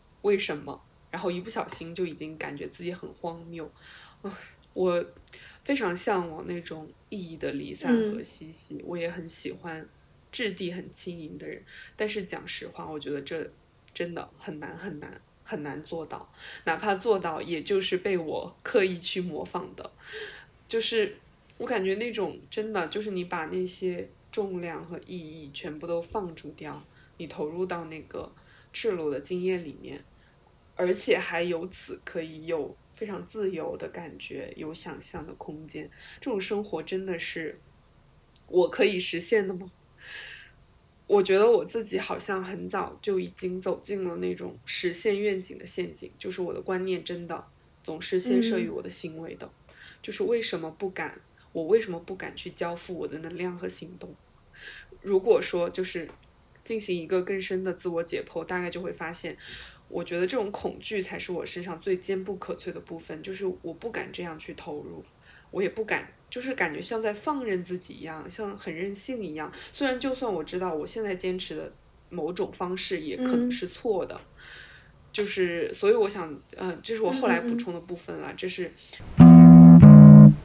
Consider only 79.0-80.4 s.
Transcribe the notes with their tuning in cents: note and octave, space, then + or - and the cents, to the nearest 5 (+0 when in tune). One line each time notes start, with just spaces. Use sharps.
F3 -40 B3 +0
D3 +30 G#3 +0